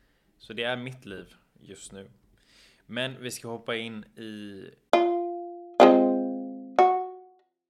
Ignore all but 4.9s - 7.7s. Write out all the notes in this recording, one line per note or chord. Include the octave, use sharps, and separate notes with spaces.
F4
G#3 C4 F4
F#4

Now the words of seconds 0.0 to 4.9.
Så det är mitt liv just nu. Men vi ska hoppa in i